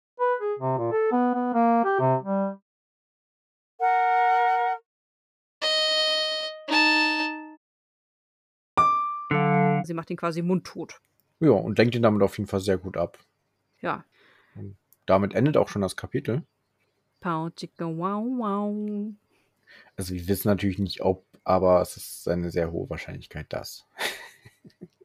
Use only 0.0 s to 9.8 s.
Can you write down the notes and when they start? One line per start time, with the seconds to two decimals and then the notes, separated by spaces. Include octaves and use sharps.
0.20 B4
0.40 G#4
0.59 C3
0.78 A#2
0.92 A4
1.12 B3
1.34 B3
1.54 A#3
1.84 G4
1.99 C3
2.22 G3
3.80 A#4 F#5
5.62 D#5
6.68 D#4 A5
8.77 D6
9.31 D3 F#3 A4 F5